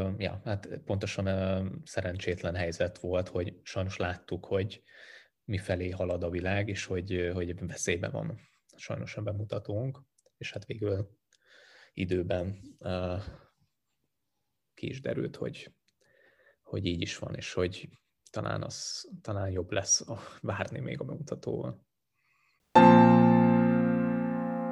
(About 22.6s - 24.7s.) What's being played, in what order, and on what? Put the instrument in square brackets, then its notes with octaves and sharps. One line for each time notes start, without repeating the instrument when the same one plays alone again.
[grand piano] A#2 F3 C4 A5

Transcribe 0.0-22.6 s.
ja, hát pontosan szerencsétlen helyzet volt, hogy sajnos láttuk, hogy mifelé halad a világ, és hogy, hogy veszélyben van sajnos a bemutatónk, és hát végül időben ki is derült, hogy, hogy így is van, és hogy talán, az, talán jobb lesz a, várni még a bemutatóval.